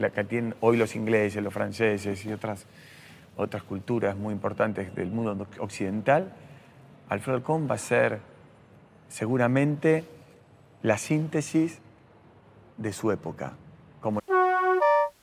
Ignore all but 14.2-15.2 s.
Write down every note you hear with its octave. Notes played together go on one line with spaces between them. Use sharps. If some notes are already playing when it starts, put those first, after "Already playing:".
F#4
D5 A#5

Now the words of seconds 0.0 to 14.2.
la que tienen hoy los ingleses, los franceses y otras, otras culturas muy importantes del mundo occidental, Alfredo Alcón va a ser seguramente la síntesis de su época, como